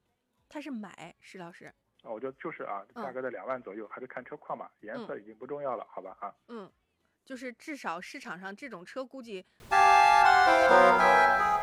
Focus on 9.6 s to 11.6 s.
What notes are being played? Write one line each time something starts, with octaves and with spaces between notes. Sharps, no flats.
G4 F5 G#5 A5
F#5 C6
E4 C5 F5 G5
F#3 B3 A#4 F5
E5 G5 G#5
G#4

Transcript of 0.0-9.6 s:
他是买，石老师。啊，我觉得就是啊，价格在两万左右，还是看车况吧，颜色已经不重要了，好吧啊。嗯，就是至少市场上这种车估计